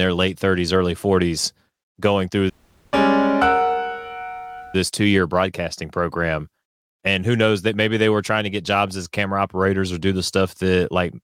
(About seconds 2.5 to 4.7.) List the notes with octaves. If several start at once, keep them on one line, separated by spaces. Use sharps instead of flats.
G3 G#3 C#4 D5
A#4 F#5 E6 F#6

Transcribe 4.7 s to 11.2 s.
this two year broadcasting program. And who knows that maybe they were trying to get jobs as camera operators or do the stuff that like